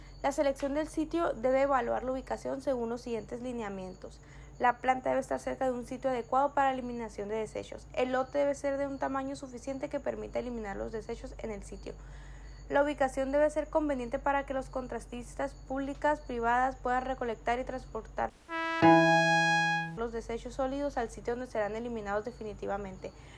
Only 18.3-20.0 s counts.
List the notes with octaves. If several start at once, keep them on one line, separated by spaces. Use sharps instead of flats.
E4
E3 G#5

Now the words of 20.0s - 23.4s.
los desechos sólidos al sitio donde serán eliminados definitivamente